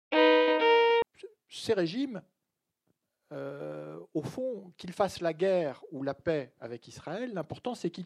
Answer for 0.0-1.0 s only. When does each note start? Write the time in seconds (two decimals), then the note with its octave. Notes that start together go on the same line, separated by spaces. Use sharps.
0.12 D#4 B4
0.59 A#4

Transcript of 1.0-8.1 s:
ces régimes euh, au fond, qu'il fasse la guerre ou la paix avec Israël, l'important c'est qu'il